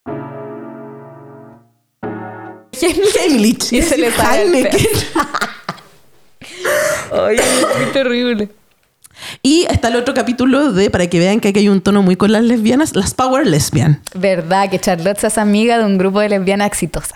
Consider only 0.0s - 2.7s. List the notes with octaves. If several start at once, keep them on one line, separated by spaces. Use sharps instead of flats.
A#2 C#3 D4 E4
A2 F#3 D#4 F#4 G#4